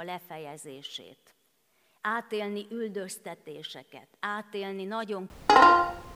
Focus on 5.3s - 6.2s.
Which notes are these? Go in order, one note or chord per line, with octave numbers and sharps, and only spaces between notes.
G#4
C4
F4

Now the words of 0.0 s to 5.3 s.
lefejezését, átélni üldöztetéseket, átélni nagyon